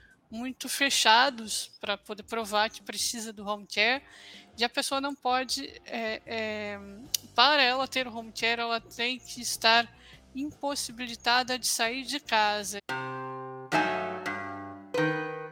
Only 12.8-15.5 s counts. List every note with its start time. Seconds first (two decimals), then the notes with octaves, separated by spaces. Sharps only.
12.89 C3
13.72 G2 F#3 A3 D#4 E5 G#5
14.26 G2
14.94 D#3 B4